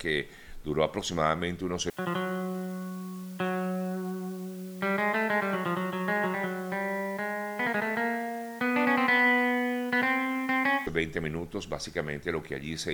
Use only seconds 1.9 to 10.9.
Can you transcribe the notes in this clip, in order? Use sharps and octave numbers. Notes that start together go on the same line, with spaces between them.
F#3
F3
F#3
F#3
G3
G#3
A3
G#3
G3
F#3
F3
F#3
F#3
G#3
F#3
G3
F#3
G3
G#3
B3
A#3
G#3
A3
A#3
B3
D4
C#4
C4
B3
B3
C4
C4
C#4